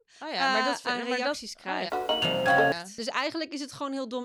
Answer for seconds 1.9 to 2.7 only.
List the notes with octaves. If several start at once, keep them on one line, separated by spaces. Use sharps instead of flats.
D3 F#4 B4
A#3 D#4 F#7
C3 F3 G3 F7
C#3 F#4 F5 G5 B5 G#6
A#3 A4 D#5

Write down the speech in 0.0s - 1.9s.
Oh ja, maar dat, uh, aan reacties dat, krijgt.